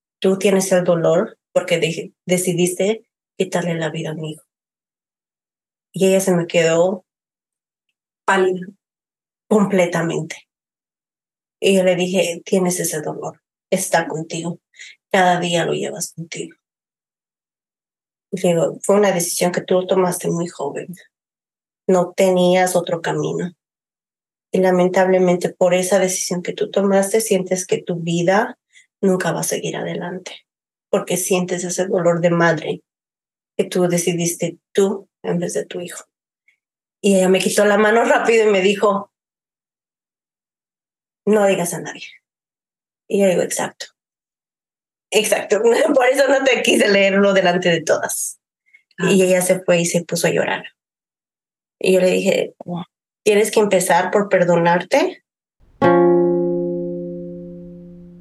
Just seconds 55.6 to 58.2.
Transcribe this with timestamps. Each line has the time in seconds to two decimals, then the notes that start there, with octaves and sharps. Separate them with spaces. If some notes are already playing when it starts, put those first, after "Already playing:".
55.82 F3 C#4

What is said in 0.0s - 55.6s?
tú tienes el dolor porque dije, decidiste quitarle la vida a mi hijo. Y ella se me quedó pálida completamente. Y yo le dije, tienes ese dolor está contigo. Cada día lo llevas contigo. Digo, fue una decisión que tú tomaste muy joven. No tenías otro camino. Y lamentablemente por esa decisión que tú tomaste, sientes que tu vida nunca va a seguir adelante. Porque sientes ese dolor de madre que tú decidiste tú en vez de tu hijo. Y ella me quitó la mano rápido y me dijo, no digas a nadie. Y yo digo, exacto. Exacto. Por eso no te quise leerlo delante de todas. Ah. Y ella se fue y se puso a llorar. Y yo le dije, tienes que empezar por perdonarte